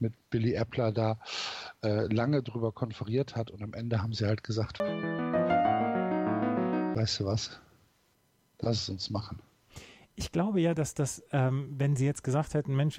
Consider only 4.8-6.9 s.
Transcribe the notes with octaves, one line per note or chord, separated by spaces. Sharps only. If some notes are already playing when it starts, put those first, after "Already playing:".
Already playing: G#3 D5
E3
E3
B3
F3 D#5
D4 F5
A2 F#5
A#3
F#3
D#4
A2
B3
F#3
D#4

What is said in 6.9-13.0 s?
weißt du was, lass es uns machen. Ich glaube ja, dass das, ähm, wenn sie jetzt gesagt hätten, Mensch,